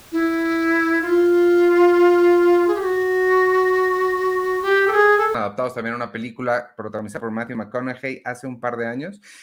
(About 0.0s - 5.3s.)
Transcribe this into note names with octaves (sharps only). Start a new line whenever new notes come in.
E4
F4
G#4
G4
F#4
G4
A4
G#4
A4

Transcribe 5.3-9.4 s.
adaptados también a una película protagonizada por Matthew McConaughey hace un par de años.